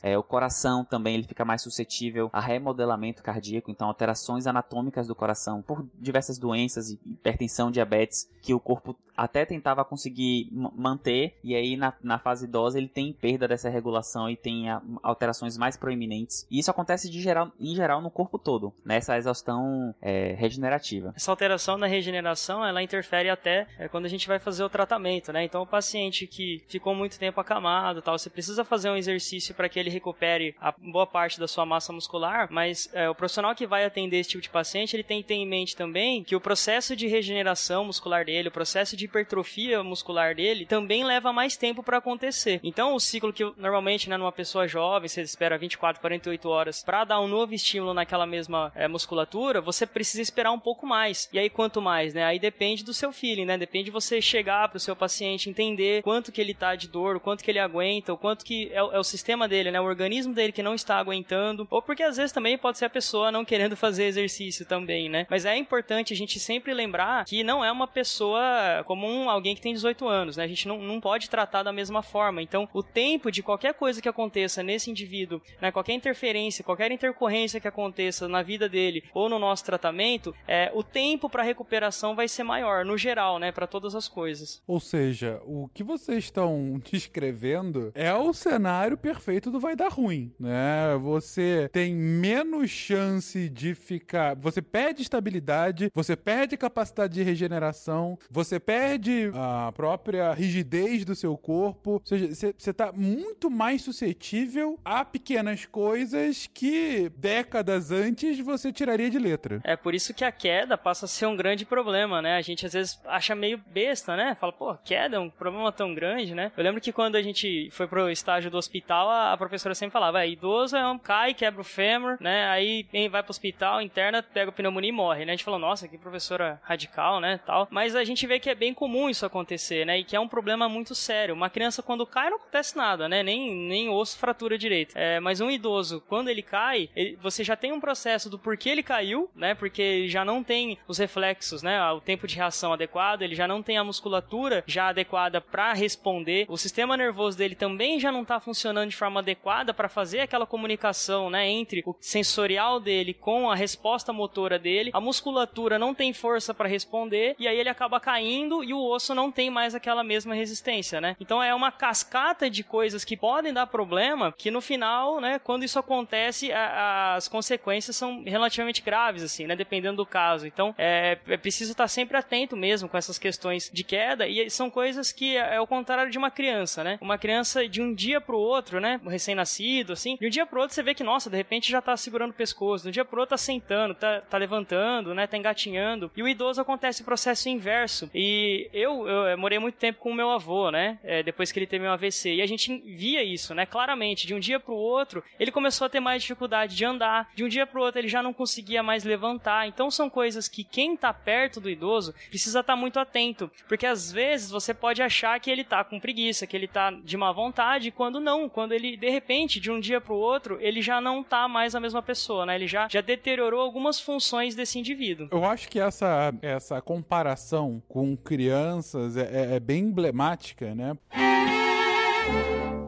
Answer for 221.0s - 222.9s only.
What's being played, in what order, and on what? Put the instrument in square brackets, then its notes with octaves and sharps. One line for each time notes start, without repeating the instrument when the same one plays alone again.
[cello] C4 G4 [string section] F#4 G#5 A#5
[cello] A4
[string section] D2 D3 C4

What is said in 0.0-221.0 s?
É, o coração também ele fica mais suscetível a remodelamento cardíaco, então alterações anatômicas do coração por diversas doenças, hipertensão, diabetes, que o corpo até tentava conseguir manter, e aí na, na fase idosa ele tem perda dessa regulação e tem a, alterações mais proeminentes. E isso acontece de geral, em geral no corpo todo, nessa exaustão é, regenerativa. Essa alteração na regeneração, ela interfere até é, quando a gente vai fazer o tratamento, né? Então o paciente que ficou muito tempo acamado, tal, você precisa fazer um exercício para que ele recupere a boa parte da sua massa muscular, mas é, o profissional que vai atender esse tipo de paciente, ele tem que ter em mente também que o processo de regeneração muscular dele, o processo de hipertrofia muscular dele também leva mais tempo para acontecer. Então, o ciclo que normalmente, né, numa pessoa jovem, você espera 24, 48 horas para dar um novo estímulo naquela mesma é, musculatura, você precisa esperar um pouco mais. E aí, quanto mais, né? Aí depende do seu feeling, né? Depende de você chegar pro seu paciente, entender quanto que ele tá de dor, o quanto que ele aguenta, o quanto que é, é o sistema dele, né? O organismo dele que não está aguentando. Ou porque às vezes também pode ser a pessoa não querendo fazer exercício também, né? Mas é importante a gente sempre lembrar que não é uma pessoa como um, alguém que tem 18 anos, né? A gente não, não pode tratar da mesma forma. Então, o tempo de qualquer coisa que aconteça nesse indivíduo, né? Qualquer interferência, qualquer intercorrência que aconteça na vida dele ou no nosso tratamento, é, o tempo para recuperação vai ser maior, no geral, né? Para todas as coisas. Ou seja, o que vocês estão descrevendo é o cenário perfeito do vai dar ruim, né? Você tem menos chance de ficar. Você perde estabilidade, você perde capacidade de regeneração, você perde a própria rigidez do seu corpo. Ou seja, você está muito mais suscetível a pequenas coisas que décadas antes você tiraria de letra. É por isso que a queda passa a ser um grande problema, né? A gente às vezes acha meio besta, né? Fala, pô, queda é um problema tão grande, né? Eu lembro que quando a gente foi pro estágio do hospital, a, professora sempre falava, é, idoso é um cai, quebra o fêmur, né? Aí vai pro hospital, interna, pega pneumonia e morre, né? A gente falou, nossa, que professora radical, né? Tal. Mas a gente vê que é bem comum isso acontecer, né? E que é um problema muito sério. Uma criança, quando cai, não acontece nada, né? Nem, nem osso fratura direito. É, mas um idoso, quando ele cai, ele, você já tem um processo do porquê ele caiu, né? Porque já não tem os reflexos, né? O tempo de reação adequado, ele já não tem a musculatura já adequada para responder. O sistema nervoso dele também já não tá funcionando de forma adequada para fazer aquela comunicação, né? Entre o sensorial dele com a resposta motora dele. A musculatura não tem força para responder e aí ele acaba caindo e o osso não tem mais aquela mesma resistência, né? Então é uma cascata de coisas que podem dar problema que no final, né, quando isso acontece, a, as consequências são relativamente graves, assim, né? Dependendo do caso. Então é, é preciso estar sempre atento mesmo mesmo com essas questões de queda e são coisas que é, é o contrário de uma criança, né? Uma criança de um dia pro outro, né? Recém-nascido, assim, de um dia pro outro você vê que, nossa, de repente já tá segurando o pescoço, de um dia pro outro tá sentando, tá, tá levantando, né? Tá engatinhando. E o idoso acontece o processo inverso. E eu, eu, eu morei muito tempo com o meu avô, né? É, depois que ele teve um AVC. E a gente via isso, né? Claramente, de um dia pro outro, ele começou a ter mais dificuldade de andar. De um dia pro outro, ele já não conseguia mais levantar. Então são coisas que quem tá perto do idoso precisa estar tá muito atento. Porque às vezes você pode achar que ele tá com preguiça, que ele tá de má vontade, quando não. Quando ele, de repente, de um dia pro outro, ele já não tá mais a mesma pessoa, né? Ele já, já deteriorou algumas funções desse indivíduo. Eu acho que essa, essa comparação com crianças é, é, é bem emblemática, né?